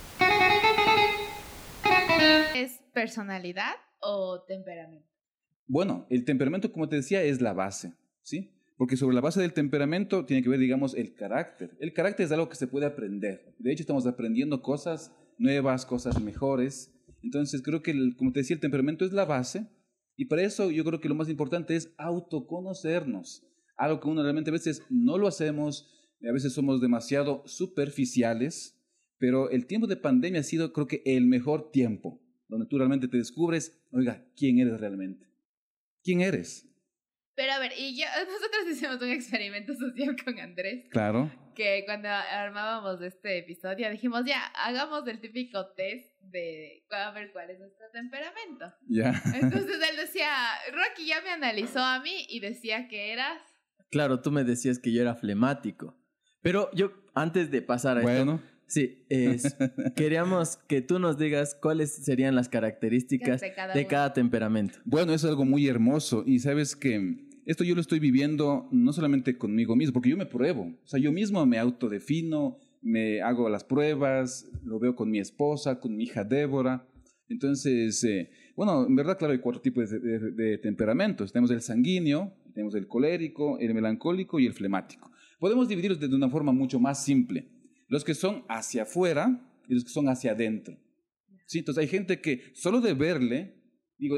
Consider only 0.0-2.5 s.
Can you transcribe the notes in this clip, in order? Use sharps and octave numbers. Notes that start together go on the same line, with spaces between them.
F#4
G#4
F#4
G#4
A4
G#4
A4
G#4
G#4
F#4
E4
D#4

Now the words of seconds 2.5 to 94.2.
es personalidad o temperamento? Bueno, el temperamento, como te decía, es la base, ¿sí? Porque sobre la base del temperamento tiene que ver, digamos, el carácter. El carácter es algo que se puede aprender. De hecho, estamos aprendiendo cosas nuevas, cosas mejores. Entonces, creo que, como te decía, el temperamento es la base. Y para eso yo creo que lo más importante es autoconocernos. Algo que uno realmente a veces no lo hacemos, a veces somos demasiado superficiales, pero el tiempo de pandemia ha sido, creo que, el mejor tiempo, donde tú realmente te descubres, oiga, ¿quién eres realmente? ¿Quién eres? Pero a ver, y yo, nosotros hicimos un experimento social con Andrés, Claro. que cuando armábamos este episodio dijimos, ya, hagamos el típico test de a ver cuál es nuestro temperamento. Ya. Entonces él decía, Rocky ya me analizó a mí y decía que eras... Claro, tú me decías que yo era flemático. Pero yo, antes de pasar a esto, Bueno, sí, es- queríamos que tú nos digas cuáles serían las características De cada de uno. cada temperamento. bueno, es algo muy hermoso y sabes que esto yo lo estoy viviendo no solamente conmigo mismo, porque yo me pruebo, o sea, yo mismo me autodefino, me hago las pruebas, lo veo con mi esposa, con mi hija Débora. Entonces, eh, bueno, en verdad, claro, hay cuatro tipos de, de- de temperamentos. Tenemos el sanguíneo, tenemos el colérico, el melancólico y el flemático. Podemos dividirlos de una forma mucho más simple. Los que son hacia afuera y los que son hacia adentro. Sí, entonces hay gente que solo de verle, digo,